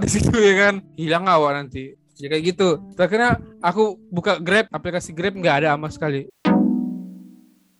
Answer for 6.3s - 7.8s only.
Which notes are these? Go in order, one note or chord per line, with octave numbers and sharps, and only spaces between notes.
F#3 G#3 B3 D4 D#4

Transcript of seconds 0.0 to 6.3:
di situ ya kan. Hilang awak nanti. Jadi kayak gitu. Terkena aku buka Grab, aplikasi Grab nggak ada sama sekali,